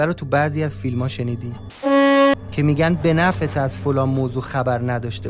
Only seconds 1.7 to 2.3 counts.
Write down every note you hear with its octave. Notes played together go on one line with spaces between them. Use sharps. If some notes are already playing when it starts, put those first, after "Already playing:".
C#4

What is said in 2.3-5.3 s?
که میگن به نفعت از فلان موضوع خبر نداشته